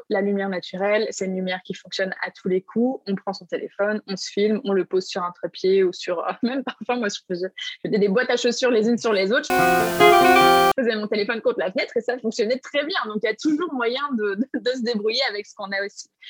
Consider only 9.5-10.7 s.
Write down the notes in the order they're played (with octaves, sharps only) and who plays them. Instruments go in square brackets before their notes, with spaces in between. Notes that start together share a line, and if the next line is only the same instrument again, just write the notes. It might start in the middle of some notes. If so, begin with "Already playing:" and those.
Already playing: [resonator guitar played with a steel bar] C4 [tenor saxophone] F#4
[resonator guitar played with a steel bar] F3
A3
[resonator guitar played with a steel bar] F4 [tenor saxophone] G#4
[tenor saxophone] G4
[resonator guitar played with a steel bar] C4 [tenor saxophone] F#4
[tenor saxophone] G4
[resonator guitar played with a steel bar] F3